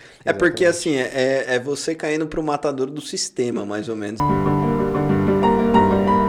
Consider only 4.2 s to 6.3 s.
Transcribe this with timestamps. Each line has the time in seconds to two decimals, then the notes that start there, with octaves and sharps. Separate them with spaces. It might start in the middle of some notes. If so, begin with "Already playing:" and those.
Already playing: D3 B5
4.29 G2
4.46 D3
4.62 A#3
4.78 G3
4.94 D3
5.09 G2
5.27 G3
5.42 A#3 A#5
5.58 A#3
5.74 G2 A#5
5.91 G3
6.06 A#3 B5